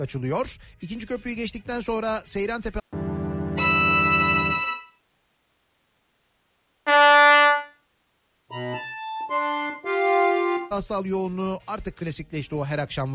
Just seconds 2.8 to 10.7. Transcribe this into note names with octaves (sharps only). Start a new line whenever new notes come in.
E2 G2 D3
B5 E6
D4
B2 A#5 B5
A5
D4 C6
F4 G4 F5